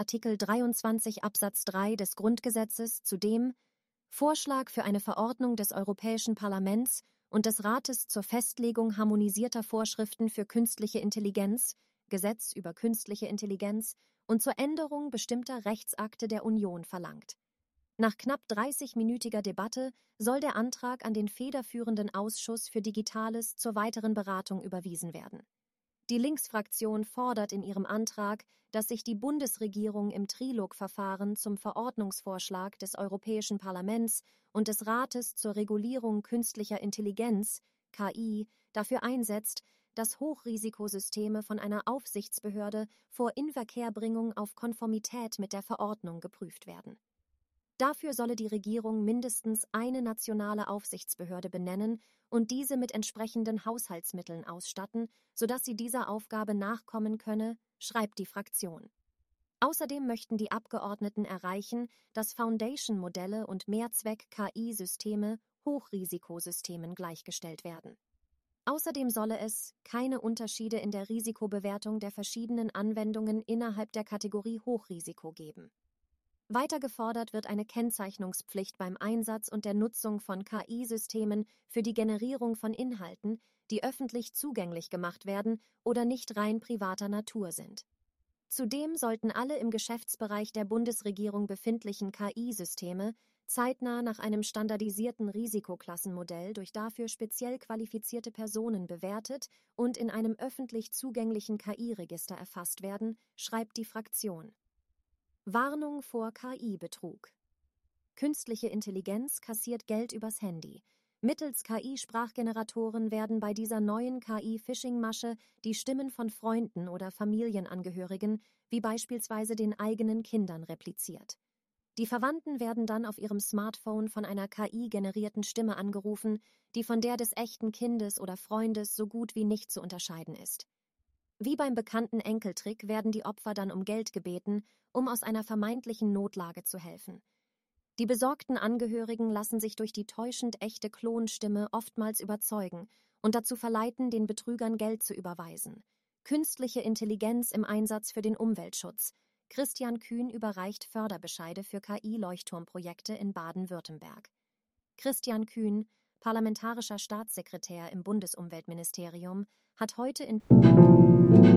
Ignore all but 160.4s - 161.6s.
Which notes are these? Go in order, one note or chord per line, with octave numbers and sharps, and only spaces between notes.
C2 A#2 F#3 A3
E3
F3
A2 F#3 B3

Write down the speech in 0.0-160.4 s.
Artikel 23 Absatz 3 des Grundgesetzes zu dem Vorschlag für eine Verordnung des Europäischen Parlaments und des Rates zur Festlegung harmonisierter Vorschriften für künstliche Intelligenz, Gesetz über künstliche Intelligenz und zur Änderung bestimmter Rechtsakte der Union verlangt. Nach knapp 30-minütiger Debatte soll der Antrag an den federführenden Ausschuss für Digitales zur weiteren Beratung überwiesen werden. Die Linksfraktion fordert in ihrem Antrag, dass sich die Bundesregierung im Trilogverfahren zum Verordnungsvorschlag des Europäischen Parlaments und des Rates zur Regulierung künstlicher Intelligenz KI dafür einsetzt, dass Hochrisikosysteme von einer Aufsichtsbehörde vor Inverkehrbringung auf Konformität mit der Verordnung geprüft werden. Dafür solle die Regierung mindestens eine nationale Aufsichtsbehörde benennen und diese mit entsprechenden Haushaltsmitteln ausstatten, sodass sie dieser Aufgabe nachkommen könne, schreibt die Fraktion. Außerdem möchten die Abgeordneten erreichen, dass Foundation-Modelle und Mehrzweck-KI-Systeme Hochrisikosystemen gleichgestellt werden. Außerdem solle es keine Unterschiede in der Risikobewertung der verschiedenen Anwendungen innerhalb der Kategorie Hochrisiko geben. Weiter gefordert wird eine Kennzeichnungspflicht beim Einsatz und der Nutzung von KI-Systemen für die Generierung von Inhalten, die öffentlich zugänglich gemacht werden oder nicht rein privater Natur sind. Zudem sollten alle im Geschäftsbereich der Bundesregierung befindlichen KI-Systeme zeitnah nach einem standardisierten Risikoklassenmodell durch dafür speziell qualifizierte Personen bewertet und in einem öffentlich zugänglichen KI-Register erfasst werden, schreibt die Fraktion. Warnung vor KI-Betrug. Künstliche Intelligenz kassiert Geld übers Handy. Mittels KI-Sprachgeneratoren werden bei dieser neuen KI-Phishing-Masche die Stimmen von Freunden oder Familienangehörigen, wie beispielsweise den eigenen Kindern, repliziert. Die Verwandten werden dann auf ihrem Smartphone von einer KI-generierten Stimme angerufen, die von der des echten Kindes oder Freundes so gut wie nicht zu unterscheiden ist. Wie beim bekannten Enkeltrick werden die Opfer dann um Geld gebeten, um aus einer vermeintlichen Notlage zu helfen. Die besorgten Angehörigen lassen sich durch die täuschend echte Klonstimme oftmals überzeugen und dazu verleiten, den Betrügern Geld zu überweisen. Künstliche Intelligenz im Einsatz für den Umweltschutz. Christian Kühn überreicht Förderbescheide für KI-Leuchtturmprojekte in Baden-Württemberg. Christian Kühn, parlamentarischer Staatssekretär im Bundesumweltministerium, hat heute in